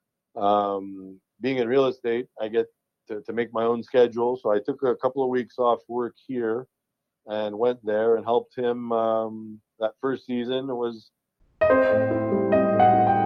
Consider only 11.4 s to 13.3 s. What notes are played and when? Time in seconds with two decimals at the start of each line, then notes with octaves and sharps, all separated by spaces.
11.61 D#5
11.70 C4 C5
11.91 A2
12.11 E4
12.31 G3
12.52 C4 D#5
12.73 A2
12.80 F#5
12.93 E4
13.07 G5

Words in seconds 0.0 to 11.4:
um, being in real estate, I get to, to make my own schedule. So I took a couple of weeks off work here and went there and helped him. Um, that first season was,